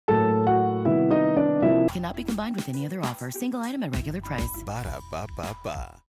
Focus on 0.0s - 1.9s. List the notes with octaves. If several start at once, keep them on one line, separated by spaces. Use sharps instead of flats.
A2 F#3 A#3 A4 A5
F#4 F#5
C3 D#3 G3 B3 E4 E5
D#4 D#5
D4 D5
C3 F3 A#3 E4 E5